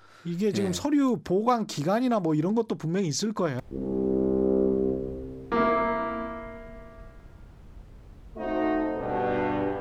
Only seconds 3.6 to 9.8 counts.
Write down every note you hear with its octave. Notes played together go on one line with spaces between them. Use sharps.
C2
A#3 E4
A3 C4 D#4 F#4 A4 D#5
G2 B2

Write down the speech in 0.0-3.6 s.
이게 지금 예. 서류 보관 기간이나 뭐 이런 것도 분명히 있을 거예요.